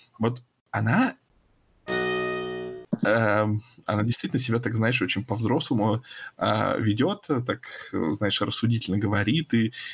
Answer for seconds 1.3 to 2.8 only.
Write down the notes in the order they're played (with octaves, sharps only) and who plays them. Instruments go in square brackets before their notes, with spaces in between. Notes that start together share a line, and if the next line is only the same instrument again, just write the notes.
[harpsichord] B1 F#5 [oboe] D#5